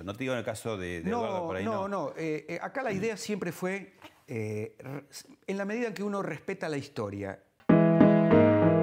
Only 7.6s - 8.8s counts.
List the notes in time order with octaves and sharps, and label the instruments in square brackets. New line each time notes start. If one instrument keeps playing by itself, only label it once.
[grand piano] E3 [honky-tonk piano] G#3
[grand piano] E3 [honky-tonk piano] G#3
[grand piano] G#2 [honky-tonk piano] A#3
[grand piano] E3